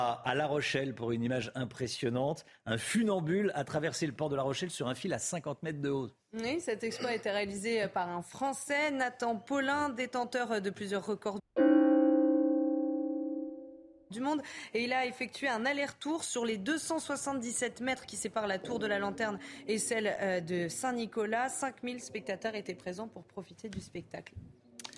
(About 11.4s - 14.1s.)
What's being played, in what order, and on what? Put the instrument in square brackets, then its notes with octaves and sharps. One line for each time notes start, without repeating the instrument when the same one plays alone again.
[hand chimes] C#4 D#4 E4 C5 C#5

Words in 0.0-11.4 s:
à, La Rochelle pour une image impressionnante. Un funambule a traversé le port de La Rochelle sur un fil à 50 mètres de haut. Oui, cet exploit a été réalisé par un Français, Nathan Paulin, détenteur de plusieurs records